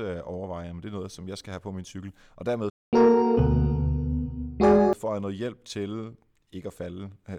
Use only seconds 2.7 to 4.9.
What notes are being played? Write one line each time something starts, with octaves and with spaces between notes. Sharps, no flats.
A#3 F#4 A4 A#4
D2 B2 B3
G#3 F#4 G#4 D5 G#5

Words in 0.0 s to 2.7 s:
øh, overveje, om det er noget, som jeg skal have på min cykel, og dermed